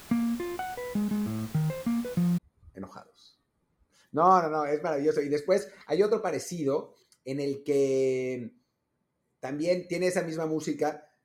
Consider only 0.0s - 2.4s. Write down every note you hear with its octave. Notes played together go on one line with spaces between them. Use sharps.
A#3
F4
F#5
B4
G#3
G#3
A2
D#3
C5
A#3
B4
F3